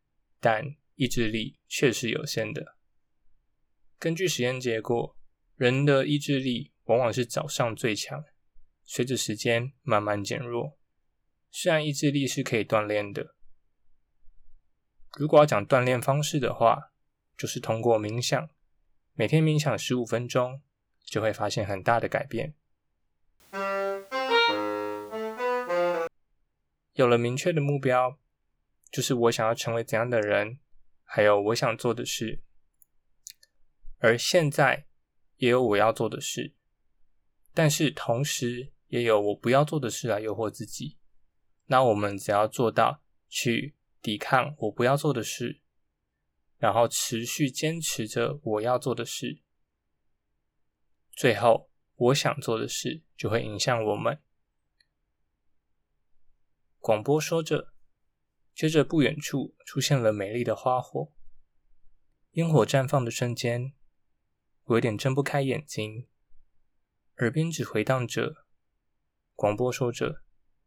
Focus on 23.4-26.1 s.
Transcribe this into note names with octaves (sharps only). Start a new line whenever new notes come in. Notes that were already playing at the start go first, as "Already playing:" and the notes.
G3
C4
A#4
G#2
A3
B3
F3
E3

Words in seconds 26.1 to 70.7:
有了明确的目标，就是我想要成为怎样的人，还有我想做的事。而现在也有我要做的事，但是同时也有我不要做的事来诱惑自己。那我们只要做到去。抵抗我不要做的事，然后持续坚持着我要做的事，最后我想做的事就会影响我们。广播说着，接着不远处出现了美丽的花火，烟火绽放的瞬间，我有点睁不开眼睛，耳边只回荡着广播说着